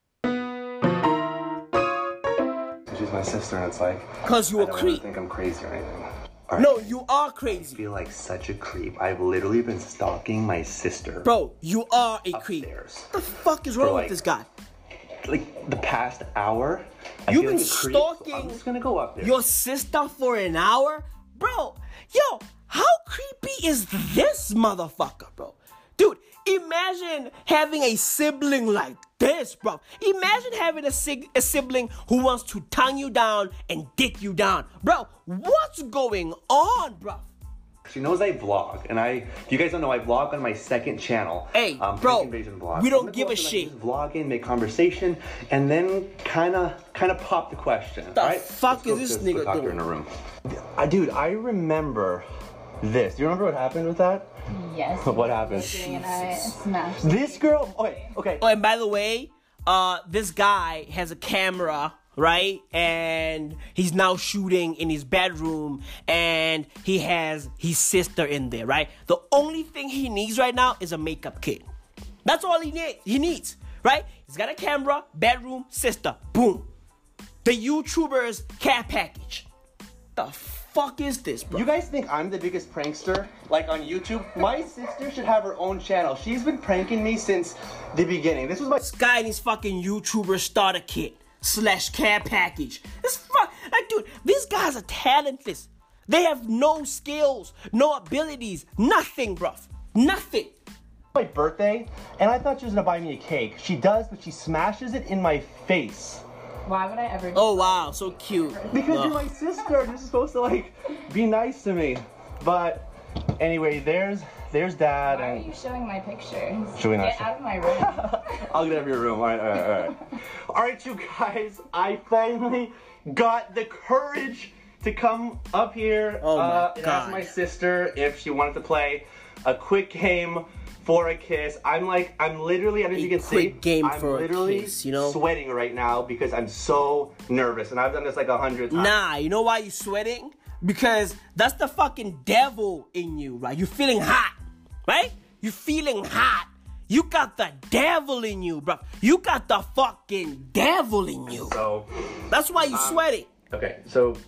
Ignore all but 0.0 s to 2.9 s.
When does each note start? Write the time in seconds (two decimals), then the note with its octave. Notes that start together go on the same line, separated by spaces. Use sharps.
0.24 B3
0.82 B2 F3
1.02 D#3 E4 A#4 A#5 C6
1.73 F4 C#5 D#6 D#7
2.24 A#4 C#5
2.38 C4 E4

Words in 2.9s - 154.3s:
'cause she's my sister, and it's like, Cause you I a don't creep. think I'm crazy or anything. Right. No, you are crazy. I feel like such a creep. I've literally been stalking my sister. Bro, you are a creep. Upstairs. What the fuck is wrong like- with this guy? Like the past hour. You've been like creep. stalking I'm just gonna go up there. Your sister for an hour? Bro, yo, how creepy is this motherfucker, bro? Dude, imagine having a sibling like this, bro. Imagine having a, sig- a sibling who wants to tongue you down and dick you down. Bro, what's going on, bro? She knows I vlog, and I. If you guys don't know, I vlog on my second channel. Hey, um, bro, Prank Invasion Vlog. we don't give a up and, like, shit. Just vlog in, make conversation, and then kind of, kind of pop the question. What the all right? fuck Let's is go- this nigga talk to her doing? in a room. I, dude, I remember this. Do you remember what happened with that? Yes. What happened? Doing and I smashed. This girl. Okay, okay. Oh, and by the way, uh, this guy has a camera right? And he's now shooting in his bedroom and he has his sister in there, right? The only thing he needs right now is a makeup kit. That's all he needs. He needs, right? He's got a camera, bedroom, sister. Boom. The YouTuber's care package. The fuck is this, bro? You guys think I'm the biggest prankster? Like on YouTube? My sister should have her own channel. She's been pranking me since the beginning. This was my This guy and his fucking YouTuber starter kit slash care package. This fuck, like, dude, these guys are talentless. They have no skills, no abilities, nothing, bruv. Nothing. my birthday, and I thought she was gonna buy me a cake. She does, but she smashes it in my face. Why would I ever? do Oh wow, so cute. Because Ugh. you're my sister, and you're supposed to like be nice to me. But anyway, there's there's dad Why are you showing my pictures? Should we not Get show- out of my room. I'll get out of your room. All right, all right, all right. all right, you guys. I finally got the courage to come up here Oh my uh, and ask my sister if she wanted to play a quick game for a kiss. I'm like, I'm literally, I don't know if A you can quick see, game I'm for a literally kiss, you know? sweating right now because I'm so nervous, and I've done this like a hundred times. Nah, you know why you're sweating? Because that's the fucking devil in you, right? You're feeling hot, right? You're feeling hot. You got the devil in you, bro. You got the fucking devil in you. So, That's why you um, sweating. okay. So,